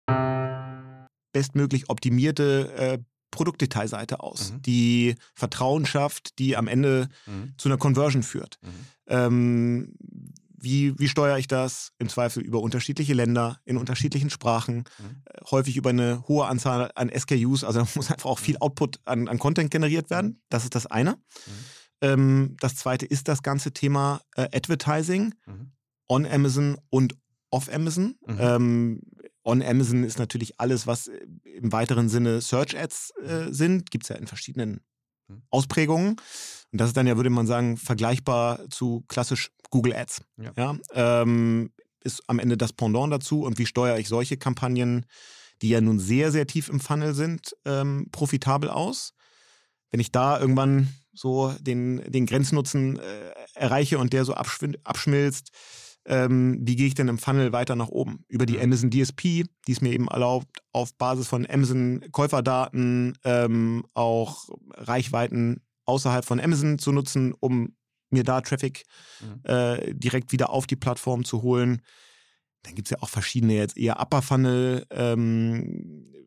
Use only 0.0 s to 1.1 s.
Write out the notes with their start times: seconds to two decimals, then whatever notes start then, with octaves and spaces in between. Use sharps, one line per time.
0.08 C3